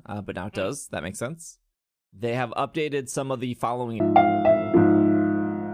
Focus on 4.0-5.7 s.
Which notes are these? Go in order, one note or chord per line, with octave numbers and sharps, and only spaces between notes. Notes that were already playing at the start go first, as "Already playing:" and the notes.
Already playing: G#2 F3 E5
F5
E5
G#2 F3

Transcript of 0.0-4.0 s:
uh, but now it does. That makes sense. They have updated some of the following